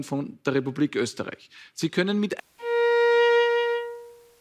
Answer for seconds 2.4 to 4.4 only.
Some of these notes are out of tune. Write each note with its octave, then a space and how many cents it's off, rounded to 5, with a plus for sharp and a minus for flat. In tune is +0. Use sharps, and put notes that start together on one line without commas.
A#4 +25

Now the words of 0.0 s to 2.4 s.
von der Republik Österreich. Sie können mit